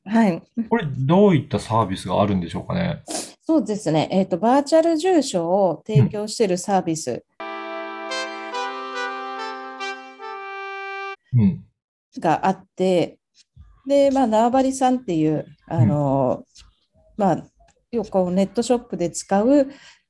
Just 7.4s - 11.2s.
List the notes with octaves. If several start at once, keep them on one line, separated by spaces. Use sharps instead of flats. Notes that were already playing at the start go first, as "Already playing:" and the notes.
Already playing: A3 E4 G4
C5
C4 G4 B4
B4
A4
G4
G4 A4